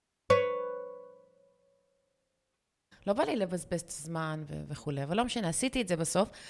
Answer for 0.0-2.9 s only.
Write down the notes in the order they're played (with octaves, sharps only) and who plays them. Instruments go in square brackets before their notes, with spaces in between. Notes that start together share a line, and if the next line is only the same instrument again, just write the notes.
[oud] B4 C#5